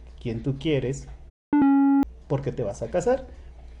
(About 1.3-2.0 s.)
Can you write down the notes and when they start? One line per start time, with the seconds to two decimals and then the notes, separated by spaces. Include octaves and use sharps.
1.53 D4
1.62 C#4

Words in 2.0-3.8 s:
¿por qué te vas a casar?